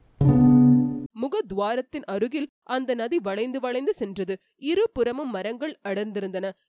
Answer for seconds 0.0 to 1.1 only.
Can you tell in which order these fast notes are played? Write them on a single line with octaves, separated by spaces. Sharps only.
C#3 D4 B3